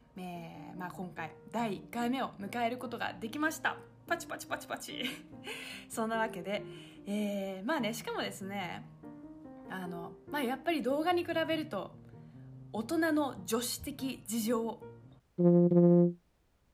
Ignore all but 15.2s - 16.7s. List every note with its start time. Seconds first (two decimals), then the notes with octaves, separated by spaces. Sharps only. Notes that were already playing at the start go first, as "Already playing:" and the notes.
15.39 F3
15.71 F3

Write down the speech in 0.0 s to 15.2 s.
えー、まあ、今回、第1回目を迎えることができました。パチパチパチパチそんなわけで、えー、まあねしかもですねあの、まあ、やっぱり動画に比べると大人の女子的事情を、